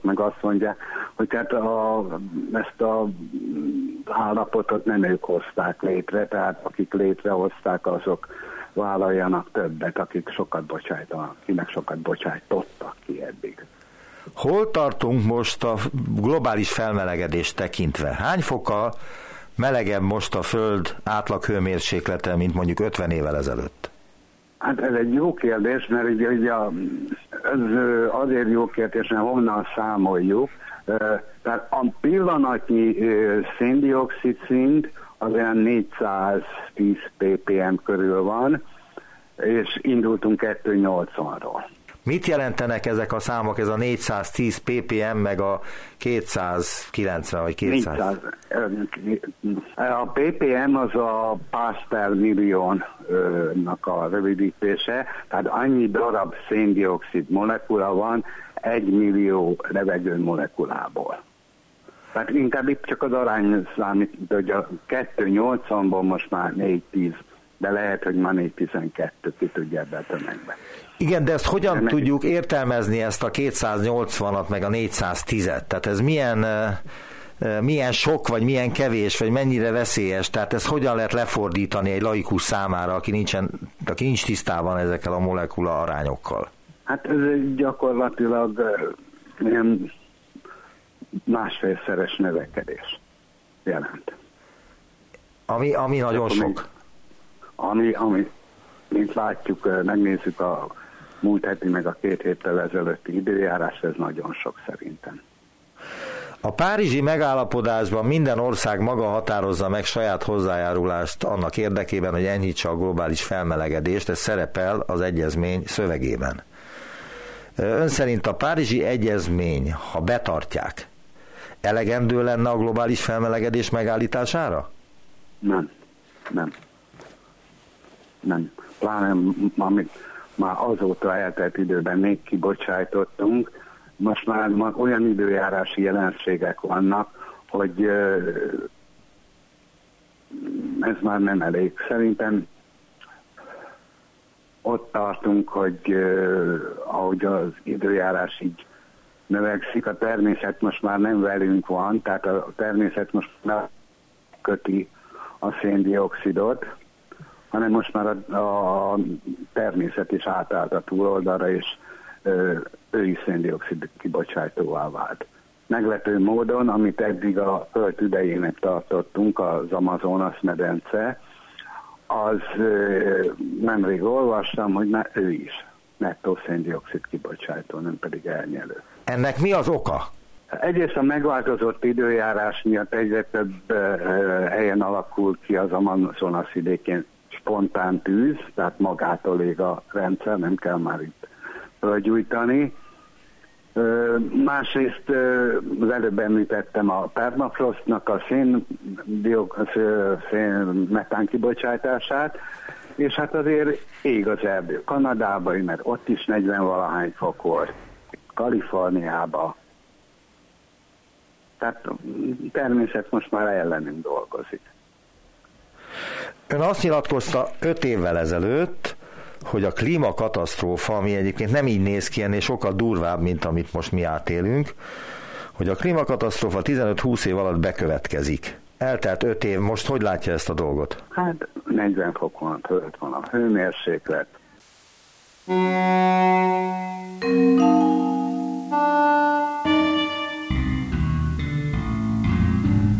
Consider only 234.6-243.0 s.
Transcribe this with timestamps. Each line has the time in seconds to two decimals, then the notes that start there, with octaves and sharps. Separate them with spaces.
235.49 F#3
237.22 F#3 C4 A#4
237.58 D#4 F5 A5
237.81 G#5
238.71 D4
239.65 D#4 D5
240.50 C2 B2
240.92 D#2 B2
241.39 D3
241.73 A1
242.27 F2 A#2 G#3
242.64 E1 G#2 C3 D4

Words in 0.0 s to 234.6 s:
meg azt mondják, hogy tehát a, ezt a állapotot nem ők hozták létre, tehát akik létrehozták, azok vállaljanak többet, akik sokat bocsájtanak, akinek sokat bocsájtottak ki eddig. Hol tartunk most a globális felmelegedést tekintve? Hány fokkal melegebb most a Föld átlag hőmérséklete, mint mondjuk 50 évvel ezelőtt? Hát ez egy jó kérdés, mert ugye, ugye ez azért jó kérdés, mert honnan számoljuk. Tehát a pillanatnyi széndiokszid szint az olyan 410 ppm körül van, és indultunk 280-ról. Mit jelentenek ezek a számok, ez a 410 ppm, meg a 290 vagy 200? 400. A ppm az a parts per milliónak a rövidítése, tehát annyi darab széndiokszid molekula van egy millió levegő molekulából. Tehát inkább itt csak az arány számít, hogy a 280-ból most már 410 de lehet, hogy ma 412 ki tudja ebbe a tömegbe. Igen, de ezt hogyan de tudjuk értelmezni ezt a 280-at, meg a 410-et? Tehát ez milyen, milyen sok, vagy milyen kevés, vagy mennyire veszélyes? Tehát ezt hogyan lehet lefordítani egy laikus számára, aki, nincsen, aki nincs tisztában ezekkel a molekula arányokkal? Hát ez gyakorlatilag ilyen másfélszeres növekedés jelent. Ami, ami nagyon Akkor sok. Ami, ami, mint látjuk, megnézzük a múlt heti meg a két héttel ezelőtti időjárás, ez nagyon sok szerintem. A párizsi megállapodásban minden ország maga határozza meg saját hozzájárulást annak érdekében, hogy enyhítse a globális felmelegedést, ez szerepel az egyezmény szövegében. Ön szerint a párizsi egyezmény, ha betartják, elegendő lenne a globális felmelegedés megállítására? Nem, nem nem. Pláne, amit már azóta eltelt időben még kibocsájtottunk, most már olyan időjárási jelenségek vannak, hogy ez már nem elég. Szerintem ott tartunk, hogy ahogy az időjárás így növekszik, a természet most már nem velünk van, tehát a természet most már köti a széndiokszidot, hanem most már a, a természet is átállt a túloldalra, és ő is széndiokszid kibocsátóvá vált. Meglepő módon, amit eddig a föld idejének tartottunk, az Amazonas medence, az nemrég olvastam, hogy már ő is nettó széndiokszid kibocsátó, nem pedig elnyelő. Ennek mi az oka? Egyrészt a megváltozott időjárás miatt egyre több helyen alakul ki az Amazonas vidékén spontán tűz, tehát magától ég a rendszer, nem kell már itt fölgyújtani. Másrészt az előbb említettem a permafrostnak a szén, szén metán kibocsátását, és hát azért ég az erdő. Kanadában, mert ott is 40 valahány fok volt. Kaliforniában. Tehát természet most már ellenünk dolgozik. Ön azt nyilatkozta öt évvel ezelőtt, hogy a klímakatasztrófa, ami egyébként nem így néz ki, ennél sokkal durvább, mint amit most mi átélünk, hogy a klímakatasztrófa 15-20 év alatt bekövetkezik. Eltelt 5 év, most hogy látja ezt a dolgot? Hát 40 fokon fölött van a hőmérséklet,